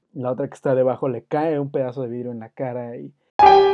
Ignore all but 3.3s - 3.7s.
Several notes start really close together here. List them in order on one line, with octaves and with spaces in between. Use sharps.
G#5 G4 G5